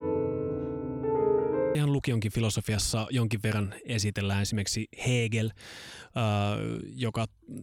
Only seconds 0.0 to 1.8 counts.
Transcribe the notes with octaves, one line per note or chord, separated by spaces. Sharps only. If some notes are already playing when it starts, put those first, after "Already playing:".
Already playing: G1 F2 D#3 A4 B4
C3
D2
C3
A4
G#3 G#4 A#4
G#4 A#4
D#3 C5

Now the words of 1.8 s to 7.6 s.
ihan lukionkin filosofiassa jonkin verran esitellään, esimerkiksi Hegel, joka